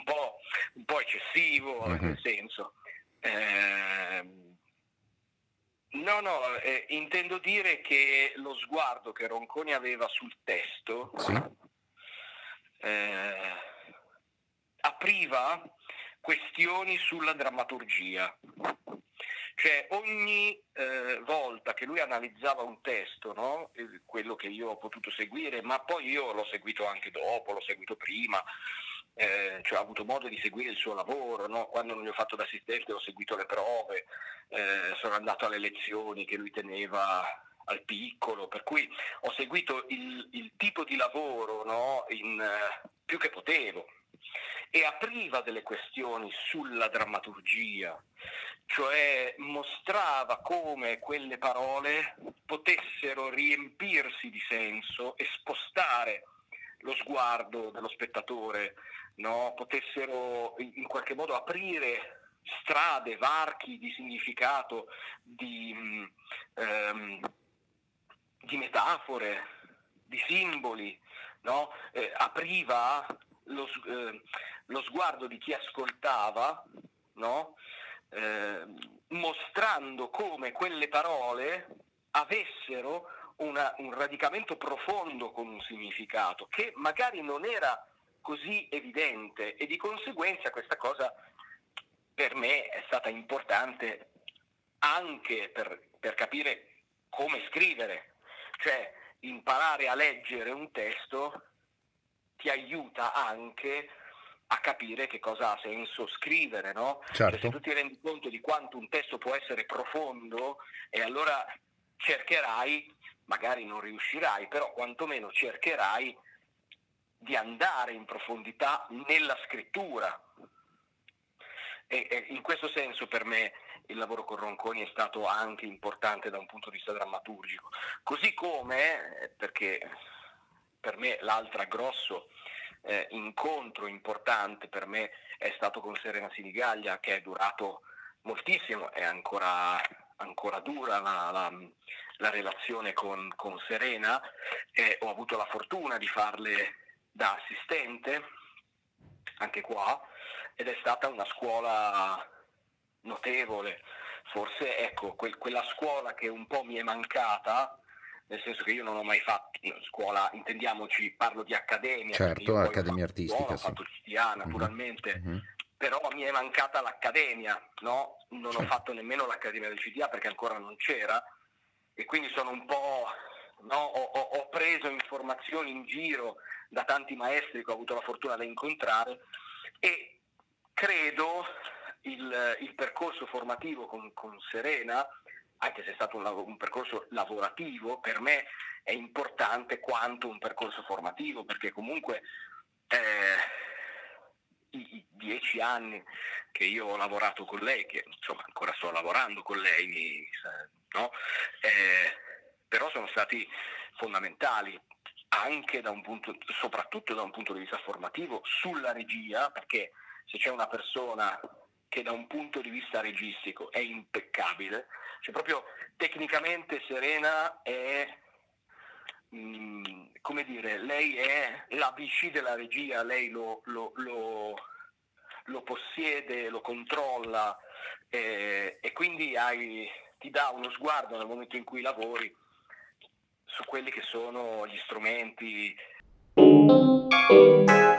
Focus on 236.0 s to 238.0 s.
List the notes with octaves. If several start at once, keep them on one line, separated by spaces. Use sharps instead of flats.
D3 D#3 F#3 G#3
C4
F5 G#5 C#6 D6
D#3 G3 B3
G#4 C5 D5 E5 F#5 G#5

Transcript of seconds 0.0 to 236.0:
po', un po' eccessivo, mm-hmm. nel senso. Eh, No, no, eh, intendo dire che lo sguardo che Ronconi aveva sul testo sì. eh, apriva questioni sulla drammaturgia. Cioè ogni eh, volta che lui analizzava un testo, no? Eh, quello che io ho potuto seguire, ma poi io l'ho seguito anche dopo, l'ho seguito prima, eh, cioè ho avuto modo di seguire il suo lavoro, no? quando non gli ho fatto d'assistente ho seguito le prove, eh, sono andato alle lezioni che lui teneva al piccolo, per cui ho seguito il, il tipo di lavoro no? In, eh, più che potevo e apriva delle questioni sulla drammaturgia, cioè mostrava come quelle parole potessero riempirsi di senso e spostare lo sguardo dello spettatore, no? potessero in qualche modo aprire strade, varchi di significato, di, um, di metafore, di simboli, no? eh, apriva lo, eh, lo, sguardo di chi ascoltava, no? eh, mostrando come quelle parole avessero una, un radicamento profondo con un significato che magari non era così evidente e di conseguenza questa cosa per me è stata importante anche per, per capire come scrivere, cioè imparare a leggere un testo ti aiuta anche a capire che cosa ha senso scrivere, no? Certo. Cioè, se tu ti rendi conto di quanto un testo può essere profondo e allora cercherai magari non riuscirai, però quantomeno cercherai di andare in profondità nella scrittura. E, e in questo senso per me il lavoro con Ronconi è stato anche importante da un punto di vista drammaturgico, così come, perché per me l'altro grosso eh, incontro importante per me è stato con Serena Sinigaglia che è durato moltissimo, è ancora ancora dura la, la, la relazione con, con Serena, eh, ho avuto la fortuna di farle da assistente anche qua ed è stata una scuola notevole, forse ecco quel, quella scuola che un po' mi è mancata, nel senso che io non ho mai fatto scuola, intendiamoci, parlo di accademia. Certo, accademia artistica. Scuola, sì. Ho fatto CTA naturalmente, mm-hmm però mi è mancata l'accademia, no? non ho fatto nemmeno l'accademia del CDA perché ancora non c'era e quindi sono un po', no? ho, ho, ho, preso informazioni in giro da tanti maestri che ho avuto la fortuna di incontrare e credo il, il percorso formativo con, con, Serena, anche se è stato un, un percorso lavorativo, per me è importante quanto un percorso formativo perché comunque... Eh, i dieci anni che io ho lavorato con lei, che insomma ancora sto lavorando con lei, no? eh, però sono stati fondamentali anche da un punto, soprattutto da un punto di vista formativo sulla regia, perché se c'è una persona che da un punto di vista registico è impeccabile, cioè proprio tecnicamente Serena è Mm, come dire, lei è l'ABC della regia, lei lo, lo, lo, lo possiede, lo controlla eh, e quindi hai, ti dà uno sguardo nel momento in cui lavori su quelli che sono gli strumenti